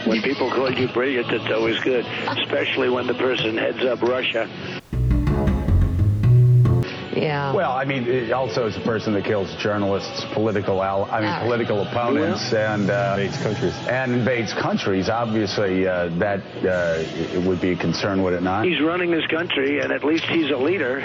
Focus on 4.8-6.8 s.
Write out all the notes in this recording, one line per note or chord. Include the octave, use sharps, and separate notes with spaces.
B1
D4
C#2
C4
F1
C4
G#2
B2
F2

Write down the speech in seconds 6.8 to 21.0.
Yeah. Well, I mean, also as a person that kills journalists, political, al- I mean, right. political opponents, yeah. and uh, invades countries, and invades countries. Obviously, uh, that uh, would be a concern, would it not? He's running his country, and at least he's a leader.